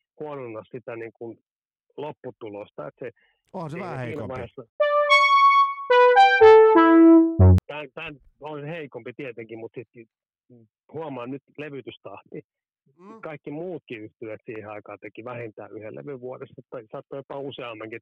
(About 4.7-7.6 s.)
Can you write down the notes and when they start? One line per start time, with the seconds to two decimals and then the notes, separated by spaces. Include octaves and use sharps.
4.80 D5
5.09 C#6
5.90 B4
6.15 G5
6.41 A4
6.75 E4
7.39 F#2